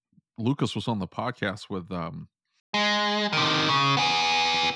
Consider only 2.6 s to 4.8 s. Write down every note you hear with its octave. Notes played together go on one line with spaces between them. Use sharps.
G#3
C3 D#3
C#3
B3 G#4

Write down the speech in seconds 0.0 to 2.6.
lucas was on the podcast with um